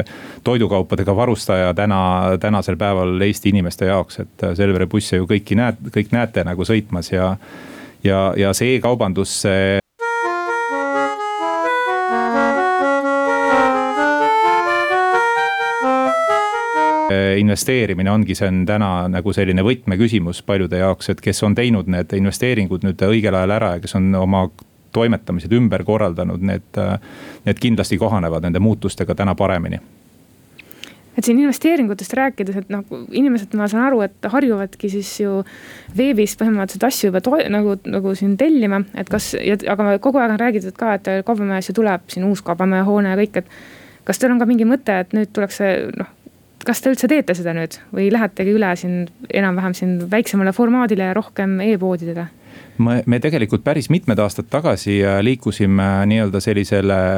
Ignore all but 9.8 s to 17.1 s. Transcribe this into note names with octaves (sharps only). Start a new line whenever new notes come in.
A#4
F4
A#4
C#4
G#4
G#4
E4
B4
F#4
A#3
C#4
F#4
C#4
C#4
A#4
C4
G#4
D4
A4
F4
D5
F#4
A#4
G5
A#4
C4
E5
G#4
A#4
D#4